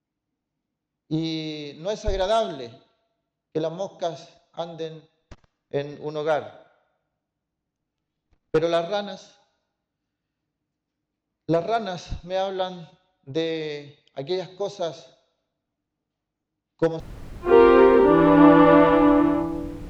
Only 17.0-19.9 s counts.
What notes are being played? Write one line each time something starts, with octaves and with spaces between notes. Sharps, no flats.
C4 F4 G4 A#4
E3 D4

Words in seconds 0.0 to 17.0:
Y no es agradable que las moscas anden en un hogar. Pero las ranas, las ranas me hablan de aquellas cosas como